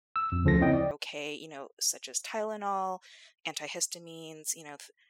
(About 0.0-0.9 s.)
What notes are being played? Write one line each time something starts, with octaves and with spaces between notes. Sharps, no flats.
E6
F2
D2 C#3 F3 C#4 A4 A#6
C4 E4 C#5 D#5 G5
D5